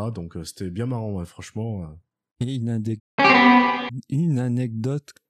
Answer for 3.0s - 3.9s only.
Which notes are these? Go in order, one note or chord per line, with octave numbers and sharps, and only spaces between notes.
C#4
G4
C4
B3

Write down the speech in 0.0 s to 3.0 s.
Donc euh, c'était bien marrant, ouais, franchement. Et une,